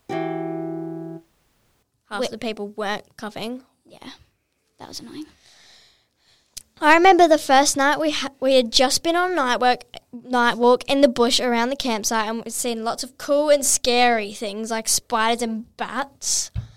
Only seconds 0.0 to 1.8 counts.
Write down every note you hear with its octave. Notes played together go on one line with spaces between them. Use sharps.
E3 F#4 G4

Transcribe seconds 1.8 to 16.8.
half We- the people weren't coughing. yeah, that was annoying. I remember the first night we ha- we had just been on night work, night walk in the bush around the campsite, and we'd seen lots of cool and scary things like spiders and bats.